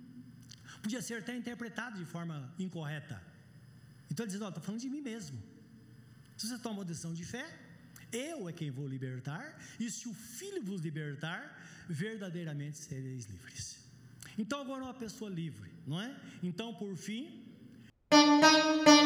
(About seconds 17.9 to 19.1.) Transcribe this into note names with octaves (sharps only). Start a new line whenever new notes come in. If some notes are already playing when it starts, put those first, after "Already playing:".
D4
D#4
D4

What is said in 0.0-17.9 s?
podia ser até interpretado de forma incorreta. Então ele diz: Ó, estou falando de mim mesmo. Se você toma uma decisão de fé, eu é quem vou libertar, e se o Filho vos libertar, verdadeiramente sereis livres. Então agora uma pessoa livre, não é? Então, por fim,